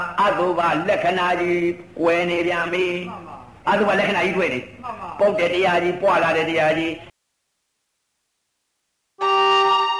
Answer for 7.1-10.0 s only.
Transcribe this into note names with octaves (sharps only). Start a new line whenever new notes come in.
G4 A#5